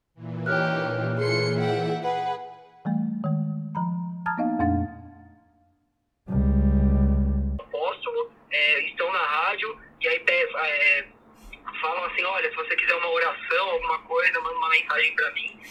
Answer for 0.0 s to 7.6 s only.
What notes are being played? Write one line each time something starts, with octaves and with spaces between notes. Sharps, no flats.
A#2 E3
C#4 D#4 G4 C#5 F6 F#6
A3 G#4 C6 C#7
E5 F#5 G5
G#4 B4 F#5
E3 G3 A3
D#3 G#3
F3 A#5 B5
A5 A#5 D#6 F6 G#6 A6
A#3 B3 D#4 D#5 F5
F2 A#2 A3 D4 F5 A6
C#2 G3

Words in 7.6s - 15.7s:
apóstolo, é, estão na rádio e aí é, falam assim, olha, se você quiser uma oração, alguma coisa, manda uma mensagem para mim.